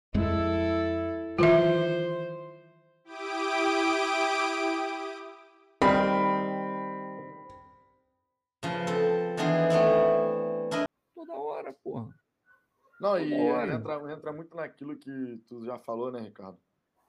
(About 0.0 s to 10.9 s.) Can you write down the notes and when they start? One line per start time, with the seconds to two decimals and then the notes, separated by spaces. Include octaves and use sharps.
0.14 F2 G#3 E4 A4
1.39 D#3 E3 F#3 F4 C5 E5
3.04 E4 G4 G5 D6 D#6 D7
5.82 D#3 G3 C4 B5
8.63 C#3 F3 B4
8.87 C4 A4
9.37 D#3 E3 B3 D4 G#4 C5
9.70 A3 B3 C4 E4
10.71 D4 E4 A#4 D#5